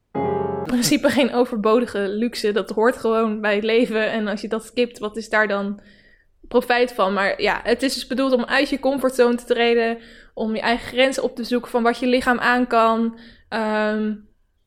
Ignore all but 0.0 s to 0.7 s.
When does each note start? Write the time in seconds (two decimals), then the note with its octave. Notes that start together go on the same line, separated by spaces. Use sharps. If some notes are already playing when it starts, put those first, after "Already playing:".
0.14 F#2 C#3 F3 G#3 C#4 G#4
0.25 G4
0.36 A4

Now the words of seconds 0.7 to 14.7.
principe geen overbodige luxe. Dat hoort gewoon bij het leven. En als je dat skipt, wat is daar dan profijt van? Maar ja, het is dus bedoeld om uit je comfortzone te treden. Om je eigen grenzen op te zoeken van wat je lichaam aan kan. Um,